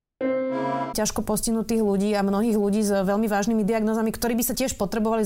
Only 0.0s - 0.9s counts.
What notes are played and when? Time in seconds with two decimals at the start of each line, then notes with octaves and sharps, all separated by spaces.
0.21 C4
0.50 C#3 A#3 E4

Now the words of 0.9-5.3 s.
ťažko postihnutých ľudí a mnohých ľudí s veľmi vážnymi diagnózami, ktorí by sa tiež potrebovali